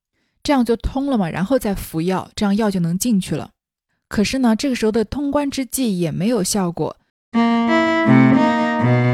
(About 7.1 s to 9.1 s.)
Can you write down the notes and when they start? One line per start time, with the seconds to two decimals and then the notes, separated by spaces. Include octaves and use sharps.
7.34 A#3
7.68 E4
8.04 C3 A3
8.36 A#3 D#4
8.80 B2